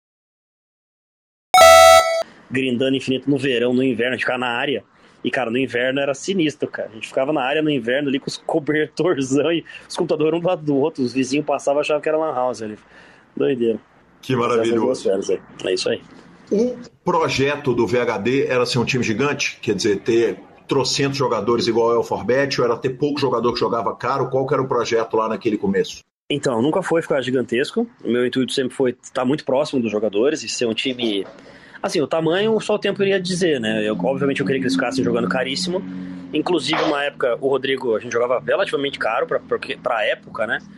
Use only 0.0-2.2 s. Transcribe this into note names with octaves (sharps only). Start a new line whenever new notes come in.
E5 F#5 E6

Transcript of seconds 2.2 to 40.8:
grindando infinito no verão, no inverno, a gente ficava na área, e, cara, no inverno era sinistro, cara. A gente ficava na área no inverno ali com os cobertorzão e os computadores um do lado do outro. Os vizinhos passavam e achavam que era Lan House ali. Doideira. Que maravilhoso. É isso aí. O projeto do VHD era ser um time gigante? Quer dizer, ter trocentos jogadores igual ao Alphabet ou era ter pouco jogador que jogava caro? Qual era o projeto lá naquele começo? Então, nunca foi ficar gigantesco. O meu intuito sempre foi estar muito próximo dos jogadores e ser um time Assim, o tamanho só o tempo iria dizer, né? Eu, obviamente eu queria que eles ficassem jogando caríssimo. Inclusive, uma época, o Rodrigo, a gente jogava relativamente caro pra, pra, época, né?